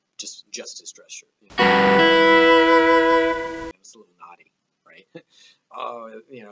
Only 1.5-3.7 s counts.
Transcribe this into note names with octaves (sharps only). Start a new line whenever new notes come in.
G2 F#4 B4
E4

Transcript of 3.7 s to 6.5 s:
know, it's a little naughty, right? Oh, you know,